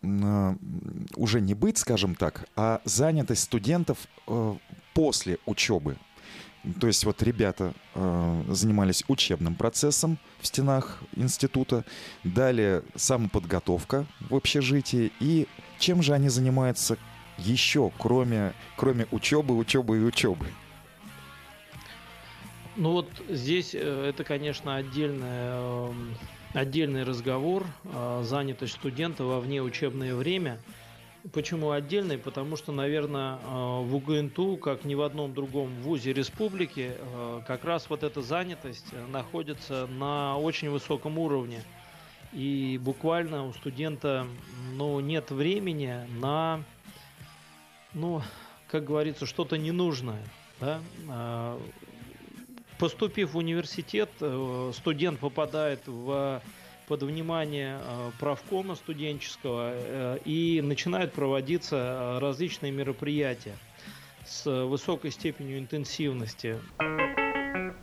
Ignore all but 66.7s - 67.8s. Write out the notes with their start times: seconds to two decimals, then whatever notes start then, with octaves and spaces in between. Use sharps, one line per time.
66.80 D#3 D#5
66.98 C#4 C5
67.17 C#4 A4
67.35 C#4
67.55 F#3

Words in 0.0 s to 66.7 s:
э, уже не быт, скажем так, а занятость студентов э, после учебы. То есть вот ребята э, занимались учебным процессом в стенах института, далее самоподготовка в общежитии, и чем же они занимаются еще, кроме, кроме учебы, учебы и учебы? Ну вот здесь э, это, конечно, отдельная эм, отдельный разговор, а, занятость студента во внеучебное время. Почему отдельный? Потому что, наверное, а, в УГНТУ, как ни в одном другом вузе республики, а, как раз вот эта занятость находится на очень высоком уровне. И буквально у студента ну, нет времени на, ну, как говорится, что-то ненужное. Да? Поступив в университет, э, студент попадает в под внимание э, правкома студенческого э, и начинают проводиться различные мероприятия с высокой степенью интенсивности.